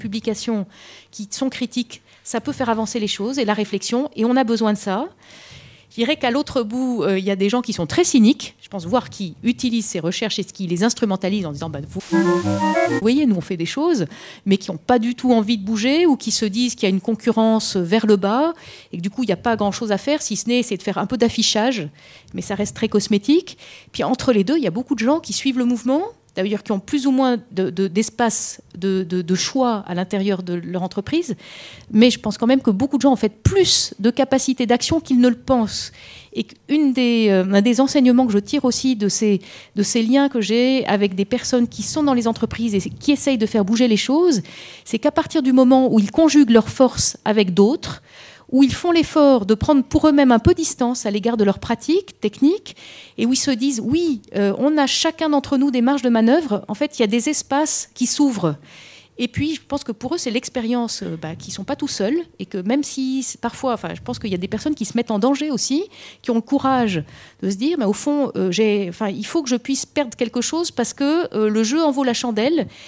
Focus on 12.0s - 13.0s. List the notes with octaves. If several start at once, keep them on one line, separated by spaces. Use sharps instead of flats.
F3 G3 E4
F3 F#3 F4
G#2 G3
G3 D#4 A#5
E4 F4 C#5 E5 F5
A#2 C4 D4 E4 A#4